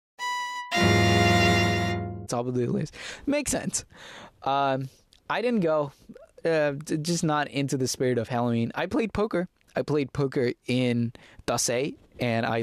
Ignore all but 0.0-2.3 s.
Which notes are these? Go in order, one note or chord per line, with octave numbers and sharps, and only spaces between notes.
B5
E2 G#2 F#3 F4 F5 A#6